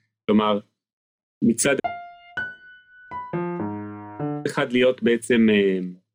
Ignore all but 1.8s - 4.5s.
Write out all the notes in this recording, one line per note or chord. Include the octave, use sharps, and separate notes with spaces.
F5
F#6
B5
F3
G#2
D3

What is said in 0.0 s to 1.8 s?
כלומר מצד